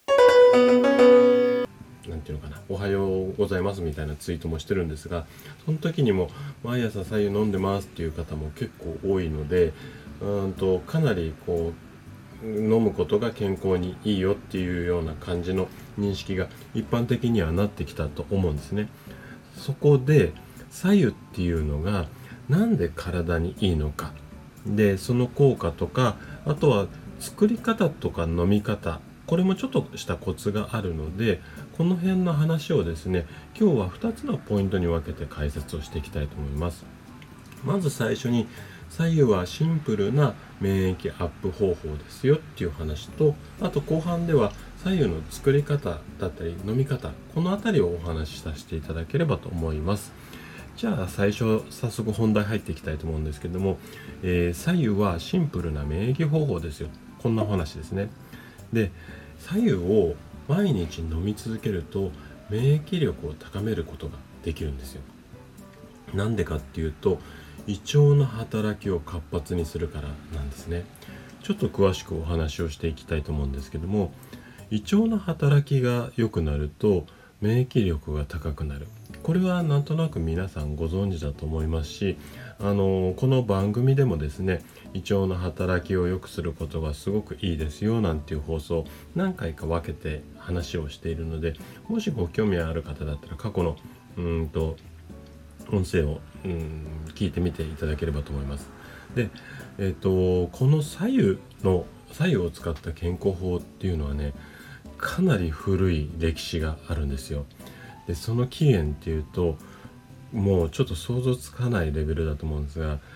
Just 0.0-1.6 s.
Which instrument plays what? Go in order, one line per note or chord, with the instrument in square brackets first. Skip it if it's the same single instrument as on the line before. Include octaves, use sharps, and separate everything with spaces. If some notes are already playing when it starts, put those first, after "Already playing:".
[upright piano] C#5
B4
B4
B3
B3
C#4
B3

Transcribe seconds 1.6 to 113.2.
何て言うのかな「おはようございます」みたいなツイートもしてるんですがその時にも「毎朝左右飲んでます」っていう方も結構多いのでうんとかなりこう飲むことが健康にいいよっていうような感じの認識が一般的にはなってきたと思うんですね。そこで左右っていうのがなんで体にいいのか。でその効果とかあとは作り方とか飲み方。これもちょっとしたコツがあるのでこの辺の話をですね 今日は2つのポイントに分けて解説をしていきたいと思います。まず最初に左右はシンプルな免疫アップ方法ですよっていう話とあと後半では左右の作り方だったり飲み方この辺りをお話しさせていただければと思います。じゃあ最初早速本題入っていきたいと思うんですけども、えー、左右はシンプルな免疫方法ですよ。こんなお話ですね。で左右を毎日飲み続けると免疫力を高めることができるんですよ。なんでかっていうと胃腸の働きを活発にするからなんですね。ちょっと詳しくお話をしていきたいと思うんですけども胃腸の働きが良くなると免疫力が高くなる。これはなんとなく皆さんご存知だと思いますしあのこの番組でもですね胃腸の働きを良くすることがすごくいいですよなんていう放送何回か分けて話をしているのでもしご興味ある方だったら過去のうんと音声をうん聞いてみていただければと思います。で、えっ、ー、とこの左右の左右を使った健康法っていうのはねかなり古い歴史があるんですよ。でその起源っていうともうちょっと想像つかないレベルだと思うんですが